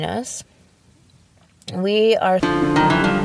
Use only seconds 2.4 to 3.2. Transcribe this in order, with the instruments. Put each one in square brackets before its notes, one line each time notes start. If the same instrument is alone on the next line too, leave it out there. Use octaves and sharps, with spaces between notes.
[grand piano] D3 [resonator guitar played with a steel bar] F3
[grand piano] D3
[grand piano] F#2 [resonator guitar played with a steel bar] D#3
[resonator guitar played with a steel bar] E3
[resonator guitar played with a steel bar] F3 [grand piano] G3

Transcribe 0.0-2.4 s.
us. We are